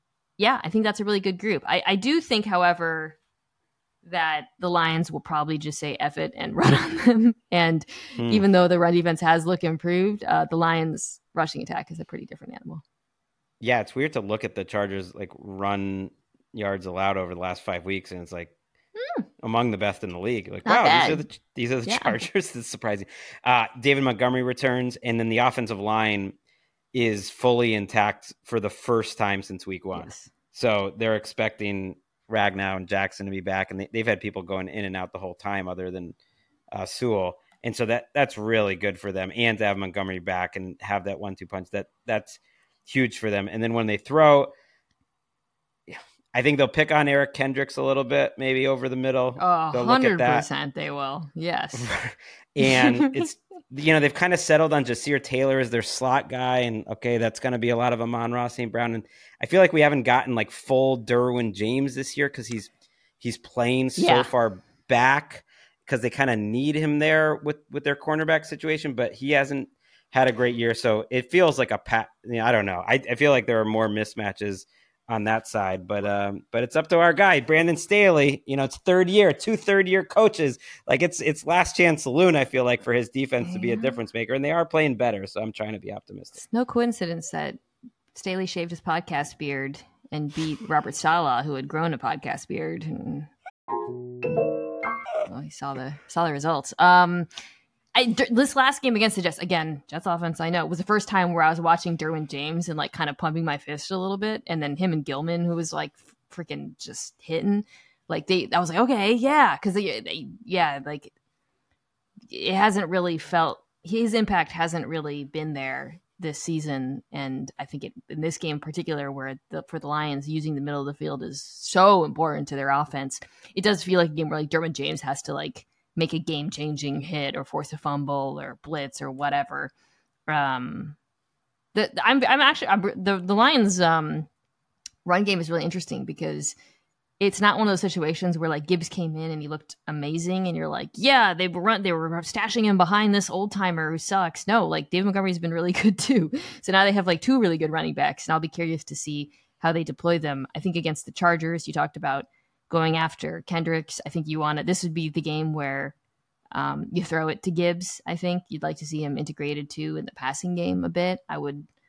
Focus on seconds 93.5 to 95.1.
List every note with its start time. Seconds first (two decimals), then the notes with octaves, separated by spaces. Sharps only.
93.68 F4 G#4 G#5 A#5 C6
93.87 B2
94.23 F1 D#3 B4 E7
94.36 D#4 A#4 C5 C#5 E5
94.83 C#6 D6 E6 G6 C7